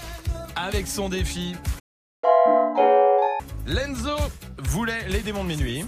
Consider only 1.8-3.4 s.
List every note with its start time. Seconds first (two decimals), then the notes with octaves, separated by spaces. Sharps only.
2.23 B4 E5 F5 G#5 C6
2.46 A#3 D4
2.75 G#4 B4 C#5 F#5 G#5 A#5
3.18 G#5 A5